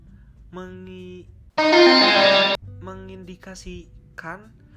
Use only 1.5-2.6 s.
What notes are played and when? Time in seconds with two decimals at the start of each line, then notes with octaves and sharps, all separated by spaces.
1.58 D#4
1.72 F4
1.86 C4
2.01 G#3
2.16 G3